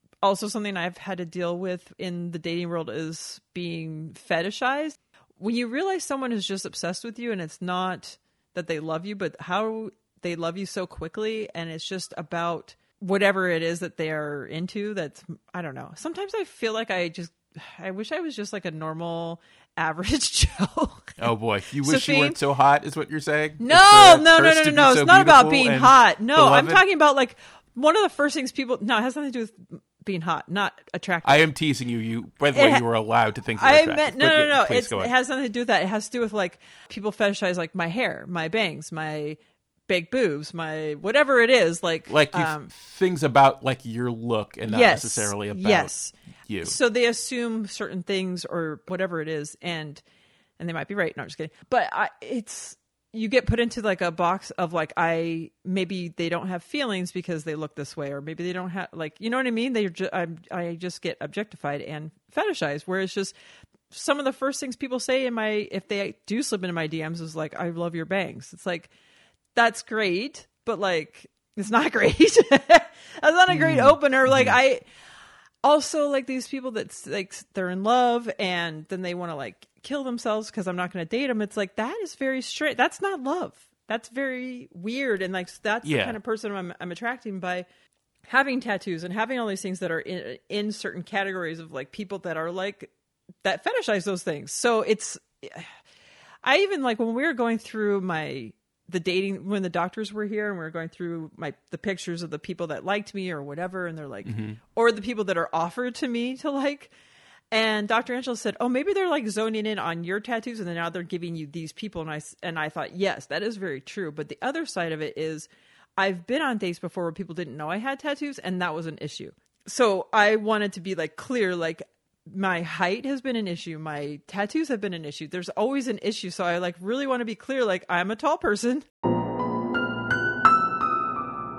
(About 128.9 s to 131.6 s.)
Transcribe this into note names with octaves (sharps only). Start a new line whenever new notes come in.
A#1 A#2 F3 G#3 B3 A#5
B5
F6
F#6
E6
D#6
D6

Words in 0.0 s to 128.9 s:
Also, something I've had to deal with in the dating world is being fetishized. When you realize someone is just obsessed with you and it's not that they love you, but how they love you so quickly, and it's just about whatever it is that they are into. That's, I don't know. Sometimes I feel like I just, I wish I was just like a normal, average Joe. oh boy, you wish Sophie? you weren't so hot, is what you're saying? No, uh, no, no, no, no, no. so It's not about being hot. No, I'm talking about like one of the first things people. No, it has nothing to do with being hot, not attractive. I am teasing you. You, by the way, ha- you were allowed to think. I meant no, no, yeah, no. go it has nothing to do with that. It has to do with like people fetishize like my hair, my bangs, my big boobs, my whatever it is. Like like um, things about like your look and not yes, necessarily about yes. you. So they assume certain things or whatever it is, and and they might be right. No, I'm just kidding. But I, it's you get put into like a box of like I maybe they don't have feelings because they look this way, or maybe they don't have like you know what I mean. They ju- I I just get objectified and fetishized, where it's just some of the first things people say in my if they do slip into my DMs is like I love your bangs. It's like that's great, but like it's not great. that's not a great hmm. opener. Like hmm. I also like these people that like they're in love and then they want to like kill themselves because I'm not going to date them. It's like that is very straight. That's not love. That's very weird and like that's the kind of person I'm, I'm attracting by having tattoos and having all these things that are in in certain categories of like people that are like that fetishize those things. So it's I even like when we were going through my the dating when the doctors were here and we were going through my the pictures of the people that liked me or whatever and they're like mm-hmm. or the people that are offered to me to like and Dr. Angela said, "Oh, maybe they're like zoning in on your tattoos and then now they're giving you these people." And I and I thought, "Yes, that is very true." But the other side of it is I've been on dates before where people didn't know I had tattoos and that was an issue. So I wanted to be like clear like my height has been an issue. My tattoos have been an issue. There's always an issue. So I like really want to be clear. Like I'm a tall person.